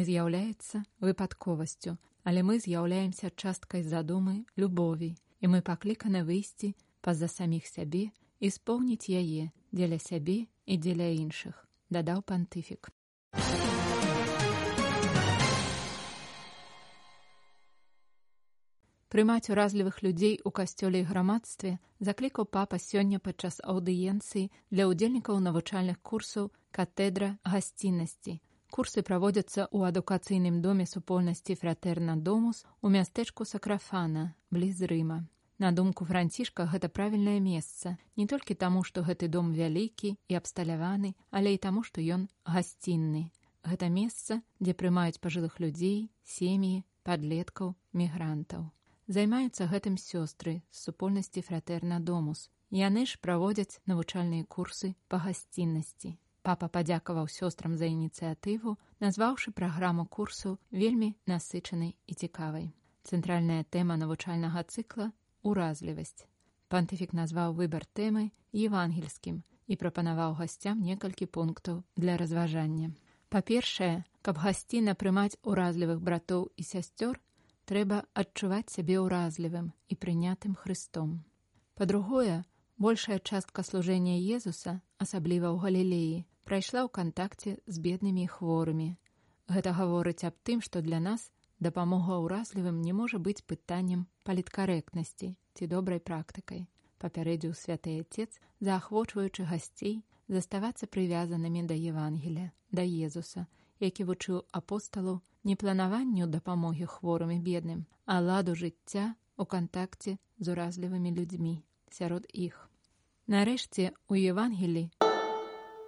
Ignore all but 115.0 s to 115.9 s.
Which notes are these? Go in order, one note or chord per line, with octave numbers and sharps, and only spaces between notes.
A4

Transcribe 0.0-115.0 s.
з'яўляецца выпадковасцю, але мы з'яўляемся часткай задумы любові і мы пакліканы выйсці па-за саміх сябе і споўніць яе дзеля сябе і дзеля іншых дадаў пантыфік прымаць уразлівых людзей у касцёле і грамадстве заклікаў папа сёння падчас аўдыенцыі для ўдзельнікаў навучальных курсаў катедра гасціннасці Курсы праводзяцца ў адукацыйным доме супольнасці фратэрна домус у мястэчку сакрафана бліз рыма. На думку францішка гэта правільнае месца не толькі таму, што гэты дом вялікі і абсталяваны, але і таму, што ён гасцінны. Гэта месца, дзе прымаюць пажылых людзей, сем'і, падлеткаў, мігрантаў. Займаюцца гэтым сёстры з супольнасці фратэрна домус. Яны ж праводзяць навучальныя курсы па гасціннасці. Папа падзякаваў сёстрам за ініцыятыву, назваўшы праграму курсу вельмі насычанай і цікавай. Цэнтральная тэма навучальнага цыкла уразлівасць. Пантыфік назваў выбар тэмы евангельскім і прапанаваў гасцям некалькі пунктаў для разважання. Па-першае, каб гасціна прымаць уразлівых братоў і сясцёр, трэба адчуваць сябе ўразлівым і прынятым Христом. Па-другое, большая частка служэння Езуса, асабліва ў галілеі, прайшла ў кантакце з беднымі хворымі. Гэта гаворыць аб тым, што для нас дапамога ўразлівым не можа быць пытаннем паліткарэктнасці ці добрай практыкай. папярэдзіў святы отец, заахвочваючы гасцей заставацца прывязанымі да Евангеля, да Езуса, які вучыў апосталу не планаванню дапамогі хворым і бедным, а ладу жыцця у кантакце з уразлівымі людзьмі сярод іх. Нарэшце у Евангелі